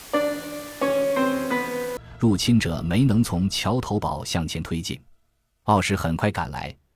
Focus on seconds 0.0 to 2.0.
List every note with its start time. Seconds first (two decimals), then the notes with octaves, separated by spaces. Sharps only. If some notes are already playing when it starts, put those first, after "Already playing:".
0.13 D4 D5
0.81 C#4 C#5
1.16 C4 C5
1.50 B3 B4